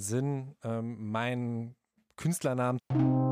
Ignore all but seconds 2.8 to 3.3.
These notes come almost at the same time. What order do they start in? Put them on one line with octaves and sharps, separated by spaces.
C3 D#4 C4